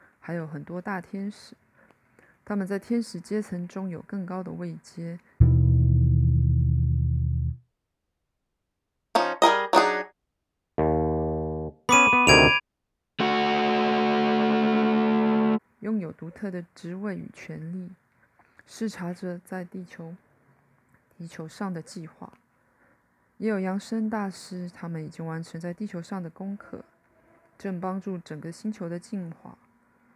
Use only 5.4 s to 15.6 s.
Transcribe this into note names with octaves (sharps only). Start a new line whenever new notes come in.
D#2 B2 D#3 E3
F3 C#4 D#4
G3 G#4 A#4 D#5
F#3 D4 D#4 G#4
D#2
B3 C#4 B5 D6 D#7
B3
D2 C3 D#3 G#6 D7 F7
A3 F#4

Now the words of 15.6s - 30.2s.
拥有独特的职位与权利，视察着在地球地球上的计划。也有扬声大师，他们已经完成在地球上的功课，正帮助整个星球的进化。